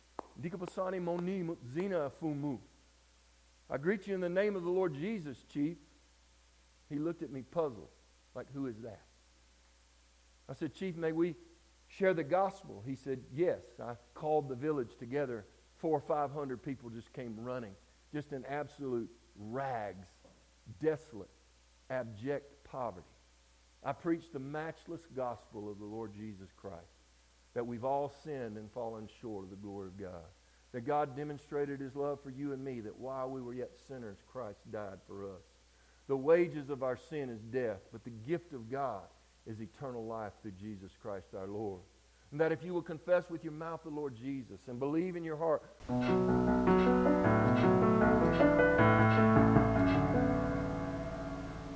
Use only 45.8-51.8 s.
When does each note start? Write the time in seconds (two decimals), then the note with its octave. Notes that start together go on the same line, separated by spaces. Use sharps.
45.89 B2
46.08 F#3
46.28 B1
46.47 B1
46.67 F#3
46.86 B3
47.05 D4
47.24 A2
47.44 B2
47.63 F#3
47.82 A3
48.01 B1
48.21 E3
48.40 D4
48.59 B4
48.78 A2
48.98 A2
49.17 A3
49.36 A1
49.56 A1
49.75 F#2
49.94 D3
50.14 B3